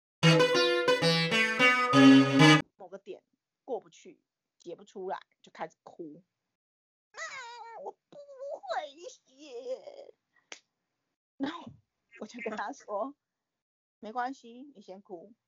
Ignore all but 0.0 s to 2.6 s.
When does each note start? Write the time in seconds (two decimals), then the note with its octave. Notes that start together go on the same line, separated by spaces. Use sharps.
0.23 D#3
0.39 B4
0.54 F4
0.88 B4
1.02 E3
1.31 A3
1.59 B3
1.93 C3
2.39 D3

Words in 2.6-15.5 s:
某个点过不去。写不出来就开始哭，啊，我不会写。然后我就跟他说，没关系，你先哭。